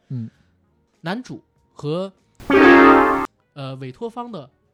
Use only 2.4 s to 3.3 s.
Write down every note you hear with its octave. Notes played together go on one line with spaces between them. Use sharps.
C#4 D#4 F4 G4 A4